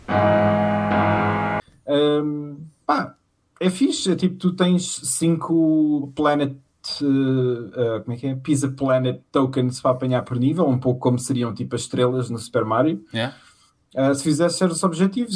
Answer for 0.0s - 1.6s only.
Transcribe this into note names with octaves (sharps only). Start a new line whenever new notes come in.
G#1 G#2 E3 G#3 F#5
G#1 G#2 E3 G#3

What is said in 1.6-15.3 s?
um, pá, é fixe. É tipo, tu tens 5 Planet. uh, como é que é? Pizza Planet tokens para apanhar por nível, um pouco como seriam tipo as estrelas no Super Mario. Yeah. Uh, se fizeres certos objetivos,